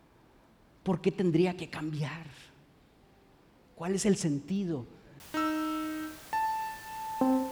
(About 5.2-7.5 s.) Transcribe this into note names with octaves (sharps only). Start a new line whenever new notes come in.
D#4 E6
A5
C4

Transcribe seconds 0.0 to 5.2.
¿Por qué tendría que cambiar? ¿Cuál es el sentido?